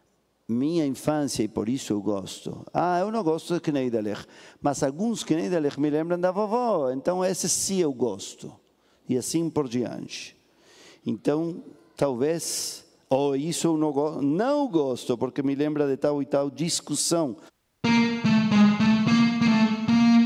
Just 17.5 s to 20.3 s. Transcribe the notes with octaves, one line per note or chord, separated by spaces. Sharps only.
A#3
A3
G#3
A3
A#3
A#3
A3
A#3